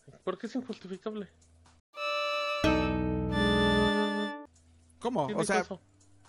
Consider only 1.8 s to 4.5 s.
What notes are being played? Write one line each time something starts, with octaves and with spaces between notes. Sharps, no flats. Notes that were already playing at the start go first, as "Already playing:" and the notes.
D5 E6
B1 E2 D#4 A4
G#3 D4 A6